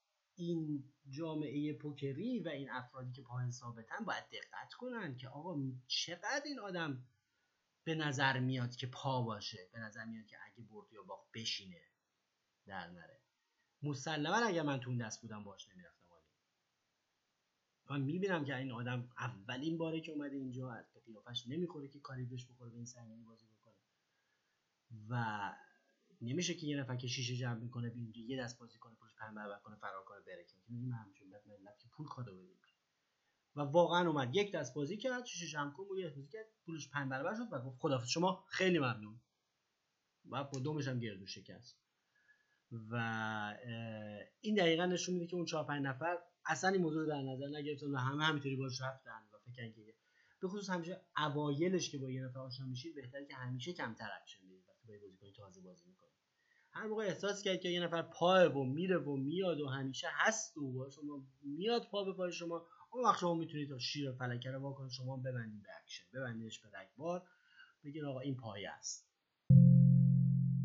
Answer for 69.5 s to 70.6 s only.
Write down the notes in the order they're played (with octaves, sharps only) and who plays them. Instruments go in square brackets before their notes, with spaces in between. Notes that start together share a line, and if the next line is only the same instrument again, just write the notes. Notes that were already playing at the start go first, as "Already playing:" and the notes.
Already playing: [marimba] C3 F3